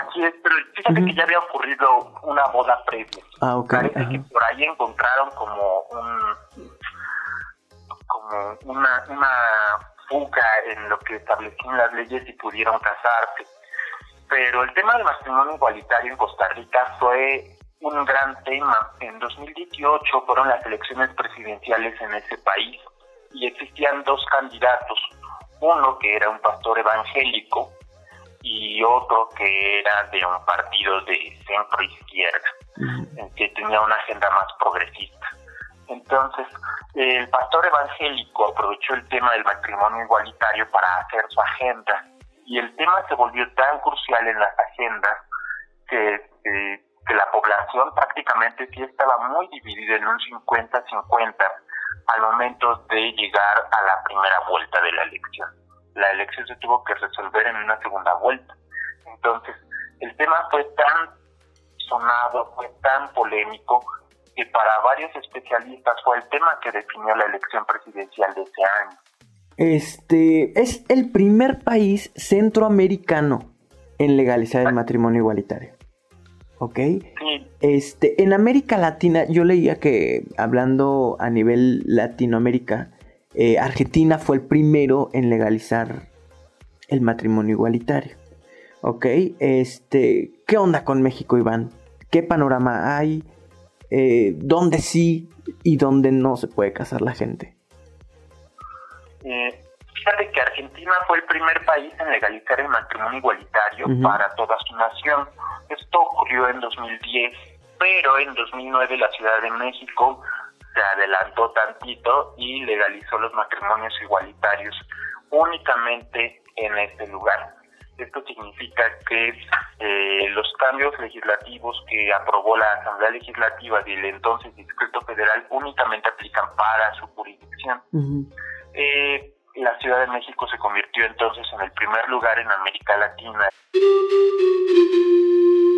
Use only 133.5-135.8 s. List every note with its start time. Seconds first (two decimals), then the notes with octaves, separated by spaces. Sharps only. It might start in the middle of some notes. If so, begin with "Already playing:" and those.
133.74 F#4
133.80 G4
134.09 G4
134.38 F#4
134.67 F#4
134.74 F4
134.92 F4